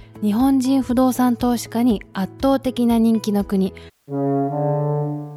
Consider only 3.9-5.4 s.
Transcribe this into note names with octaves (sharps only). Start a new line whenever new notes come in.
C#3
D3